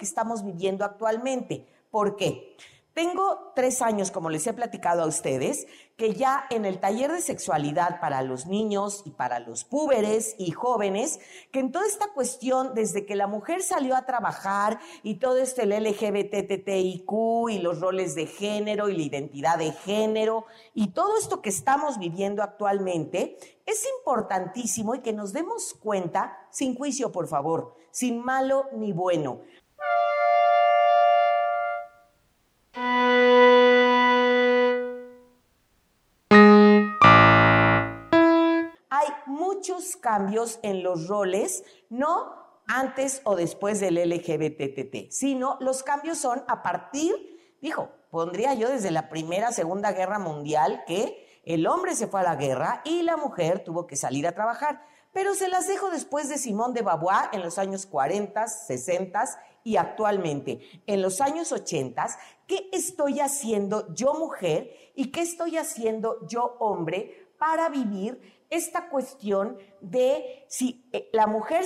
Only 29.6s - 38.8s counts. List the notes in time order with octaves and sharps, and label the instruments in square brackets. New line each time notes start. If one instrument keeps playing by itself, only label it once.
[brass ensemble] D5 F5
[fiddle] B3 B4
[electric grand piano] G#3 D#6 A#6
A1 D6
E4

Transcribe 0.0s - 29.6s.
que estamos viviendo actualmente. ¿Por qué? Tengo tres años, como les he platicado a ustedes, que ya en el taller de sexualidad para los niños y para los púberes y jóvenes, que en toda esta cuestión, desde que la mujer salió a trabajar y todo esto, el LGBTTIQ y los roles de género y la identidad de género y todo esto que estamos viviendo actualmente, es importantísimo y que nos demos cuenta, sin juicio por favor, sin malo ni bueno.